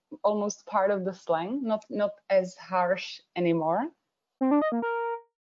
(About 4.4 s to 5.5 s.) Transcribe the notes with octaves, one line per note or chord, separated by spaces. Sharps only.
C4
D4
D#5
A#3
A#4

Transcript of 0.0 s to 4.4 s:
almost part of the slang not not as harsh anymore